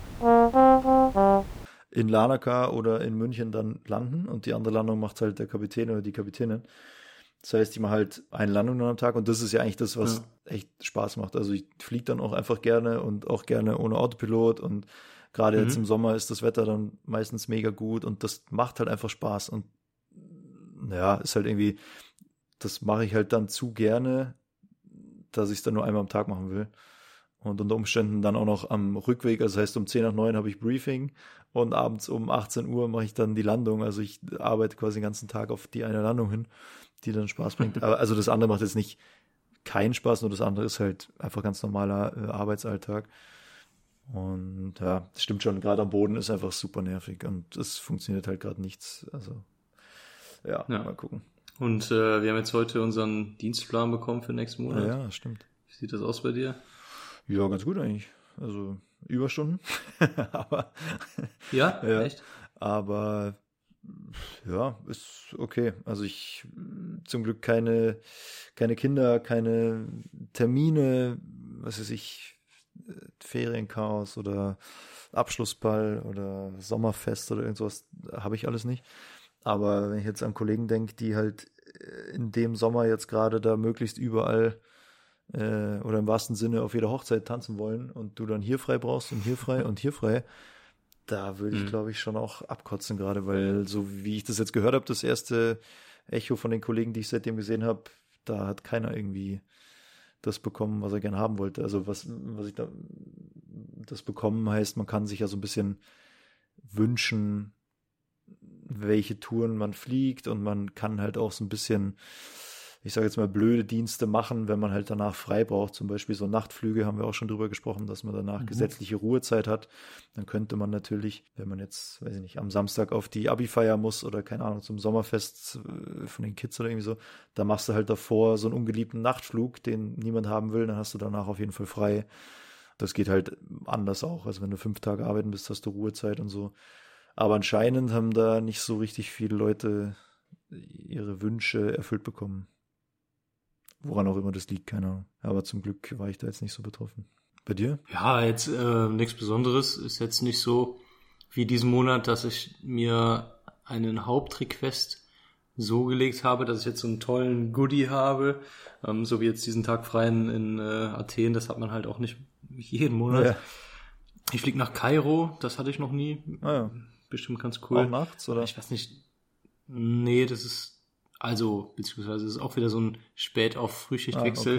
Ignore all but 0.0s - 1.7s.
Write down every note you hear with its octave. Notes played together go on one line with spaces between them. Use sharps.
A#3
C4
C4
G3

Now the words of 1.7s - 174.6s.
in Lanaka oder in München dann landen und die andere Landung macht halt der Kapitän oder die Kapitänin. Das heißt, ich mache halt eine Landung am Tag und das ist ja eigentlich das, was ja. echt Spaß macht. Also ich fliege dann auch einfach gerne und auch gerne ohne Autopilot und gerade mhm. jetzt im Sommer ist das Wetter dann meistens mega gut und das macht halt einfach Spaß und naja, ist halt irgendwie, das mache ich halt dann zu gerne, dass ich es dann nur einmal am Tag machen will. Und unter Umständen dann auch noch am Rückweg, also das heißt um 10 nach 9 habe ich Briefing und abends um 18 Uhr mache ich dann die Landung. Also ich arbeite quasi den ganzen Tag auf die eine Landung hin die dann Spaß bringt. Aber also das andere macht jetzt nicht keinen Spaß, nur das andere ist halt einfach ganz normaler äh, Arbeitsalltag. Und ja, das stimmt schon, gerade am Boden ist einfach super nervig und es funktioniert halt gerade nichts. Also ja, ja, mal gucken. Und äh, wir haben jetzt heute unseren Dienstplan bekommen für nächsten Monat. Ja, stimmt. Wie sieht das aus bei dir? Ja, ganz gut eigentlich. Also Überstunden. aber ja, ja, echt? Aber ja, ist okay. Also ich zum Glück keine, keine Kinder, keine Termine, was weiß ich, Ferienchaos oder Abschlussball oder Sommerfest oder irgendwas, habe ich alles nicht. Aber wenn ich jetzt an Kollegen denke, die halt in dem Sommer jetzt gerade da möglichst überall äh, oder im wahrsten Sinne auf jeder Hochzeit tanzen wollen und du dann hier frei brauchst und hier frei und hier frei, da würde ich, mhm. glaube ich, schon auch abkotzen gerade, weil so wie ich das jetzt gehört habe, das erste Echo von den Kollegen, die ich seitdem gesehen habe, da hat keiner irgendwie das bekommen, was er gerne haben wollte. Also was, was ich da, das bekommen heißt, man kann sich ja so ein bisschen wünschen, welche Touren man fliegt und man kann halt auch so ein bisschen ich sage jetzt mal, blöde Dienste machen, wenn man halt danach frei braucht. Zum Beispiel so Nachtflüge haben wir auch schon drüber gesprochen, dass man danach mhm. gesetzliche Ruhezeit hat. Dann könnte man natürlich, wenn man jetzt, weiß ich nicht, am Samstag auf die Abi-Feier muss oder keine Ahnung, zum Sommerfest äh, von den Kids oder irgendwie so, da machst du halt davor so einen ungeliebten Nachtflug, den niemand haben will, dann hast du danach auf jeden Fall frei. Das geht halt anders auch. Also wenn du fünf Tage arbeiten bist, hast du Ruhezeit und so. Aber anscheinend haben da nicht so richtig viele Leute ihre Wünsche erfüllt bekommen. Woran auch immer das liegt, keine Ahnung. Aber zum Glück war ich da jetzt nicht so betroffen. Bei dir? Ja, jetzt äh, nichts Besonderes. Ist jetzt nicht so wie diesen Monat, dass ich mir einen Hauptrequest so gelegt habe, dass ich jetzt so einen tollen Goodie habe, ähm, so wie jetzt diesen Tag frei in, in äh, Athen, das hat man halt auch nicht jeden Monat. Ja. Ich fliege nach Kairo, das hatte ich noch nie. Ah, ja. Bestimmt ganz cool. Auch nachts, oder? Ich weiß nicht. Nee, das ist also, beziehungsweise es ist auch wieder so ein Spät auf Frühschichtwechsel.